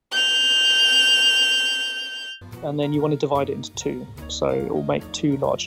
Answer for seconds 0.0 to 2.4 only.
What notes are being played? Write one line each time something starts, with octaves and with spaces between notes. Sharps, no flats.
G6 F7